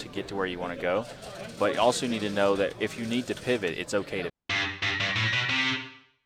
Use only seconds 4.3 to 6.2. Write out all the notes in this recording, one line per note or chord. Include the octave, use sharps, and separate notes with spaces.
G2
G2
G2
A2
B2
C3